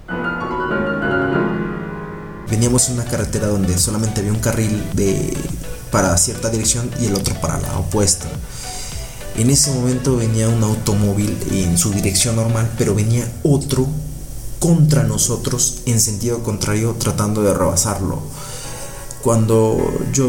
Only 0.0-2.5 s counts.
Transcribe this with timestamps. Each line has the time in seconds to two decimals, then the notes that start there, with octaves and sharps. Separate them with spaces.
0.08 F1 F2 F3 B3 F#6
0.24 F6
0.40 D#2 D#3 F#3 C#6
0.51 B5
0.60 F#6
0.70 D#2 D#3 G#3 C#4 F6
0.87 F6
1.01 G#1 F#2 C#3 F#3 F#6
1.11 F6
1.22 F#6
1.32 F2 D#3 G#3 F6